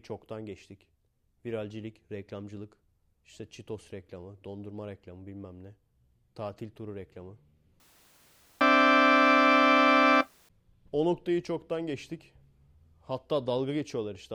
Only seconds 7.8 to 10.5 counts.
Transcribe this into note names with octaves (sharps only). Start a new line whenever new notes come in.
C4 D4 D5 E5 G5